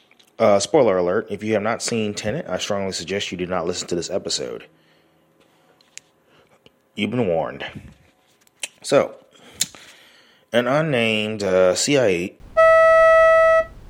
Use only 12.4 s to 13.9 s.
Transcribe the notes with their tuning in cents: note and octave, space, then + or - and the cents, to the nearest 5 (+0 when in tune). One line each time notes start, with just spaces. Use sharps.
E5 -25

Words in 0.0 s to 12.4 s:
uh, spoiler alert if you have not seen Tenet, I strongly suggest you do not listen to this episode. You've been warned. So, an unnamed uh, CIA,